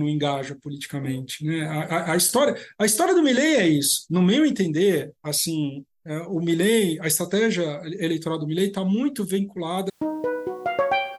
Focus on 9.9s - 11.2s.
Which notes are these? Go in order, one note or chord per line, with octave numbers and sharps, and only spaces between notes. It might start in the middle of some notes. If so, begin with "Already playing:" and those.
D#4
B4
F#4
F5
C#5
G5